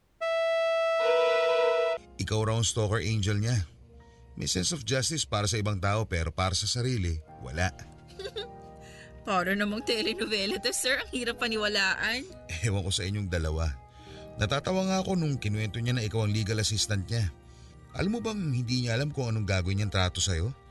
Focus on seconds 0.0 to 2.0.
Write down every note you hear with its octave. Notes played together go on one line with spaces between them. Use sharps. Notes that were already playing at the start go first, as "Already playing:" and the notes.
E5
A#4 B4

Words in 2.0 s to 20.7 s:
ikaw raw ang stalker angel niya. May sense of justice para sa ibang tao pero para sa sarili, wala. Para namang telenovela to sir, ang hirap paniwalaan. Ewan ko sa inyong dalawa. Natatawa nga ako nung kinuwento niya na ikaw ang legal assistant niya. Alam mo bang hindi niya alam kung anong gagawin niyang trato sa'yo?